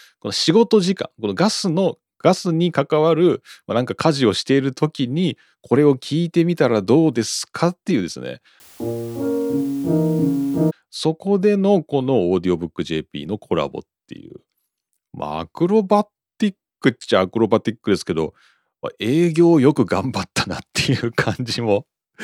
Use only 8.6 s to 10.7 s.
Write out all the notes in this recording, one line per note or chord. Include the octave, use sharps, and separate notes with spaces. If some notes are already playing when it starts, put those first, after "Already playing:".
A#2
A#3 C#4
C#3
E3 A#3 D#4
C#3
E3 A#3 D#4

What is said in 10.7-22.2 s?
そこでのこのオーディオブック JP のコラボっていう。まあ、アクロバティックっちゃアクロバティックですけど、まあ、営業よく頑張ったなっていう感じも